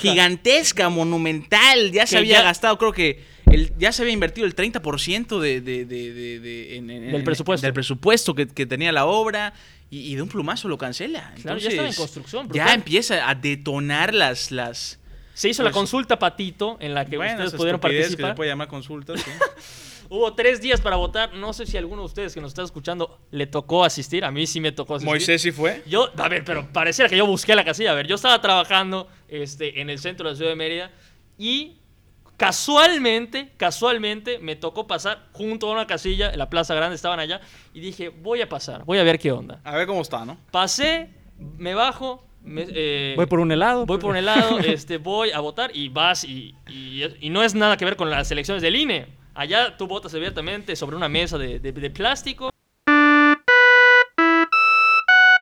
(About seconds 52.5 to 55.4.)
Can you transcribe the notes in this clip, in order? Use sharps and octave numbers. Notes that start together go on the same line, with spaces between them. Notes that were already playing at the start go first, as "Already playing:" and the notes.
D4
B4
E4
E6
F#5